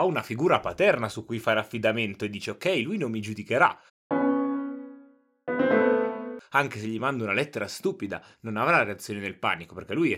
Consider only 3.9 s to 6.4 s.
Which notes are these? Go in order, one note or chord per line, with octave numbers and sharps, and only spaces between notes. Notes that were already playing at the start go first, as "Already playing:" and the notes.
B3 C#4
B3
C4
A3 B3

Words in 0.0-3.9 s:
ha una figura paterna su cui fare affidamento e dice ok, lui non mi giudicherà,